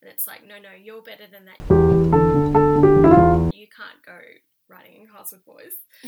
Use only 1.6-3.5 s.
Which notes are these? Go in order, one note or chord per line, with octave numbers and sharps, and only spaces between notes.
E2 G4
E2
D3 A4
D3
D3 A4
D3
G4
E2
E4
F4
E2